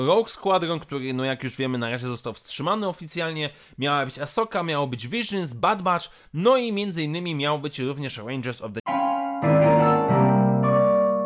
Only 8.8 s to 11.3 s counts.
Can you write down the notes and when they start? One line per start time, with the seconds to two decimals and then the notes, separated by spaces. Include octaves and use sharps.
8.86 C#4 F5 G5 G#5 B5 C6
9.42 G#1 C4 E4 D5 C7 D#7
9.61 A#3 C#4 F4 D7
9.78 F#5 A5 E6
10.08 C3 G3 A#3 C4
10.63 D5 C#6 D6